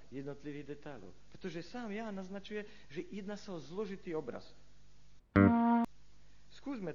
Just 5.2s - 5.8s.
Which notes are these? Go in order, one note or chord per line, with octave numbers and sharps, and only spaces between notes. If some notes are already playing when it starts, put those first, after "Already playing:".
G2 A#3